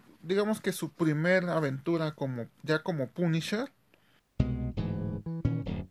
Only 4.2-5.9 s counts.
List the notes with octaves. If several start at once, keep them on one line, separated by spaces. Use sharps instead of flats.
C2 B2 G#3
D1 G#2 E3
E3
A#2 D#3 E3 C#4
D1 F#2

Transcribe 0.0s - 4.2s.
digamos que su primera aventura como, ya como Punisher.